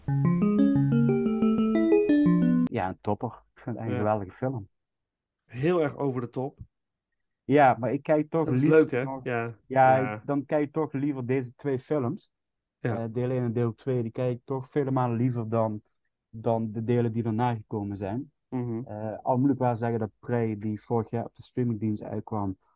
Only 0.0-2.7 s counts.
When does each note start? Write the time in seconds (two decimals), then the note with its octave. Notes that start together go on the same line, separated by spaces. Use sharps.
0.08 C#3
0.25 F3
0.42 G#3
0.59 C#4
0.75 C#3
0.92 A#3
1.09 G4
1.26 A3
1.42 A3
1.58 A3
1.75 E4
1.92 G#4
2.09 D4
2.26 F3
2.42 B3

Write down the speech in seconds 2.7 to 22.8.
ja, een topper. Ik vind het eigenlijk Ja. een geweldige film. Heel erg over de top. Ja, maar ik kijk toch Dat is liefst leuk, hè? nog- Ja. Ja, dan kijk ik toch liever deze twee films. Ja. Eh, deel 1 en deel 2, die kijk ik toch vele malen liever dan, dan de delen die erna gekomen zijn. Mhm. Eh, al moet ik wel zeggen dat Prey, die vorig jaar op de streamingdienst uitkwam,